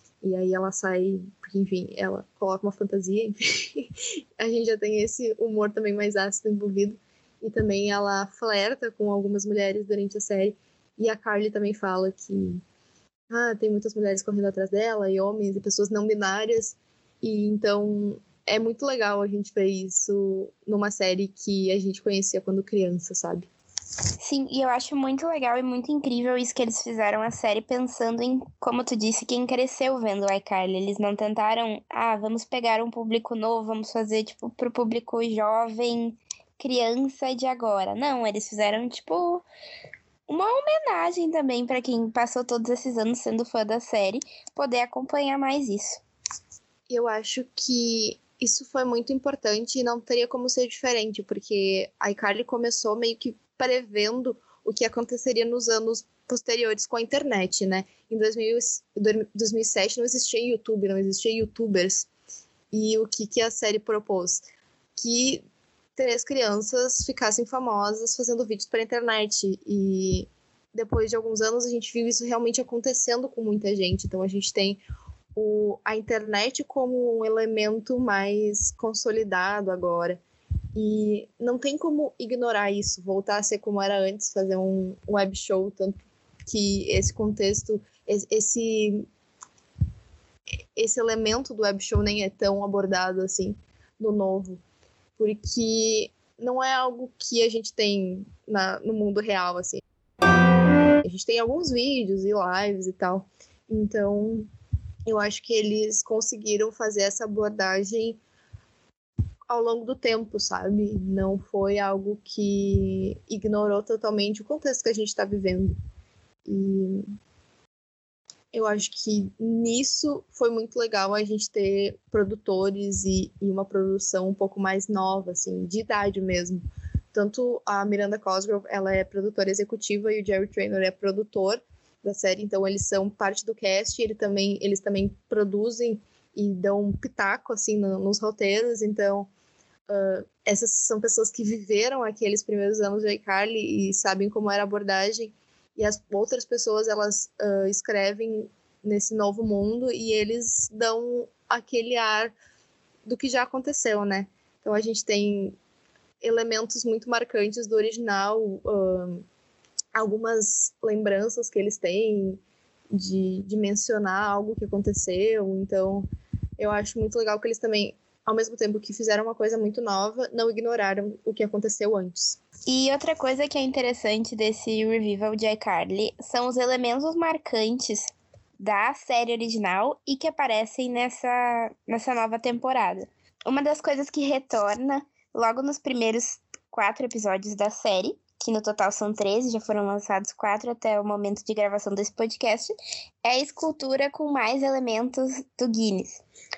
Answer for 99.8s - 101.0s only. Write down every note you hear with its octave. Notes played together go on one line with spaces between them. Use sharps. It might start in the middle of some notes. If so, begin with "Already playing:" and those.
F2 B3 G4
D4